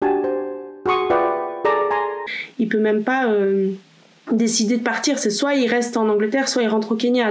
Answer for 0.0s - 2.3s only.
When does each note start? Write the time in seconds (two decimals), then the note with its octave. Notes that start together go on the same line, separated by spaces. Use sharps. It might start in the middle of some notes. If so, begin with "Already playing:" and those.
0.02 D4 F#4 G4 G#5 A5
0.24 C5
0.86 F#4 G#4 C6 C#6 D#6
1.10 F4 B4 D5 E5 F#5 G5
1.65 G#4 A4 D5 A#5
1.91 G#5 A#5 C6